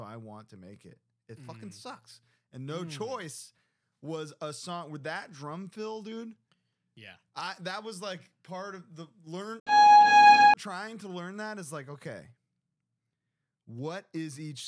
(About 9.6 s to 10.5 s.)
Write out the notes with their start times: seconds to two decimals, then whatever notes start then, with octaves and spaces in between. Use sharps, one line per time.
9.69 G#5
10.04 G#5